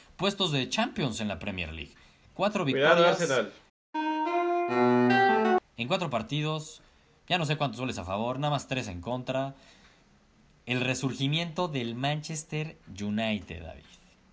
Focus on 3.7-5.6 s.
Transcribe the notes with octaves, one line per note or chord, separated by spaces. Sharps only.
D#4
F4
B2
G4
A3
F#4